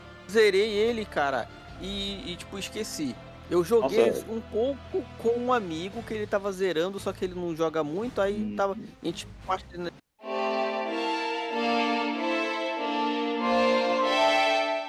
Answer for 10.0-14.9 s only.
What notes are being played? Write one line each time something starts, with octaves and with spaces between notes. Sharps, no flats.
A3 C4 G4 D5
E4 A#4 F5 A5
A#3 D4 A4 D5 F5
E4 A4 C5 E5
A#3 D4 A4
A#3 D4 F4 C5
D4 A4 E5 G5